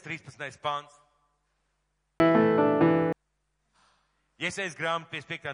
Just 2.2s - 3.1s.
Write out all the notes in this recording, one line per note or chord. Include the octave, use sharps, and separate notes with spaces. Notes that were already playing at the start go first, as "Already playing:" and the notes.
Already playing: E3 E4
A3
D4
E3